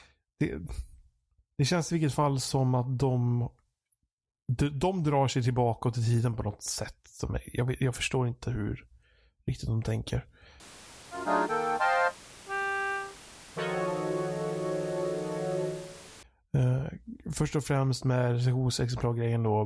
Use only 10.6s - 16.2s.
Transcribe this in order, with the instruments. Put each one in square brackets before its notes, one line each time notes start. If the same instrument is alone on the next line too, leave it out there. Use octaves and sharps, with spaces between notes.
[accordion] F#2 F4
F#3 A3 D4 D#4 F4 G#4
D#3 A#3 A4 G5
C5 D#5 F5 G5 A5 C6
[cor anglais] G4
[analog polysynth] D#3 F3 F#4 A4 C#5 D#5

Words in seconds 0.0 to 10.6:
Det, det känns i vilket fall som att de, de, de drar sig tillbaka till tiden på något sätt. Jag, jag förstår inte hur riktigt de tänker.